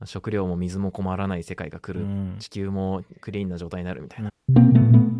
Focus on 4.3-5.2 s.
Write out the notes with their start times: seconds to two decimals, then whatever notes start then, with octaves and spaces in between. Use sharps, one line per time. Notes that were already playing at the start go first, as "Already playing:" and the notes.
4.48 C3
4.56 B2 A#3 C4
4.72 B2 A3 B3
4.81 A#2
4.94 A3 B3